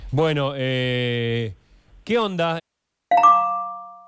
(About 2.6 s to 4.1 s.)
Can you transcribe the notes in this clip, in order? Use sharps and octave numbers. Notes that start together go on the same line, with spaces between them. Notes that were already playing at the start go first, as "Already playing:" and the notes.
F5
A#5
D6